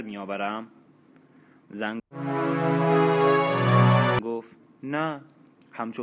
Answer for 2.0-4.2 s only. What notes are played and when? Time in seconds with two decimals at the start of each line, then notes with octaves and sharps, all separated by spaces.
2.11 C#3 E3
2.77 G#4
3.11 C#5
3.44 B2 F#3 D5
3.78 D5